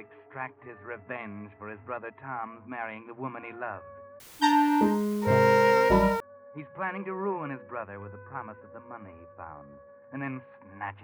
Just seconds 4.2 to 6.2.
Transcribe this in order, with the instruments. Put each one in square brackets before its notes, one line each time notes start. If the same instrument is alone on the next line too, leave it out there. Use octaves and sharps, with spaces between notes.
[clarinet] D4 [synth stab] A5 A#5 G6
[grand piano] G#3
[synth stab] G#2 C3 [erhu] A#4 [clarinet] C5
[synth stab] A1 F#3 [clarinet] G3 [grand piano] D#5 A5 B5